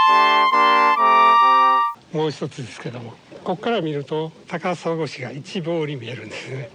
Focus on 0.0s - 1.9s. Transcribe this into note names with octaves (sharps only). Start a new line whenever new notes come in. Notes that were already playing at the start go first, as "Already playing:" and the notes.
Already playing: A5 C6
A3 D4 G4
A#3 D4 G4 A5 C6
A3 C4 G4 A#5 D6
C4 G4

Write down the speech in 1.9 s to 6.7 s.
もう一つですけどもここから見ると高砂越が一望に見えるんですね。